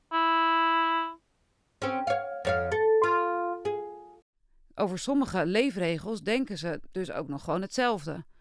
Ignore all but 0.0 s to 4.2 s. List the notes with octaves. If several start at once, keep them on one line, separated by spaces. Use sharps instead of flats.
E4
C4 C#4
C#5 F5
F2 C#5 F5
A4
F4
G#4